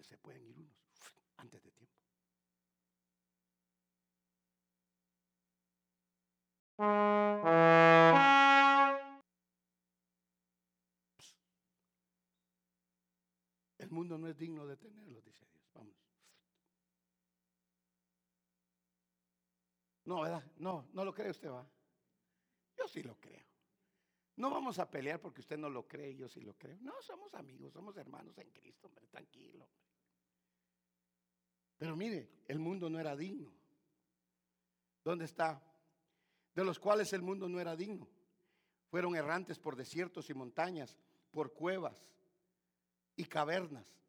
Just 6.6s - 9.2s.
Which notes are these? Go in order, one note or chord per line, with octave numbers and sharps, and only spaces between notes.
G#3
E3
C#4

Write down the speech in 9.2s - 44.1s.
El mundo no es digno de tenerlo, dice Dios. Vamos. No, ¿verdad? No, no lo cree usted, va. Yo sí lo creo. No vamos a pelear porque usted no lo cree, yo sí lo creo. No, somos amigos, somos hermanos en Cristo, hombre, tranquilo. Pero mire, el mundo no era digno. ¿Dónde está? De los cuales el mundo no era digno. Fueron errantes por desiertos y montañas, por cuevas y cavernas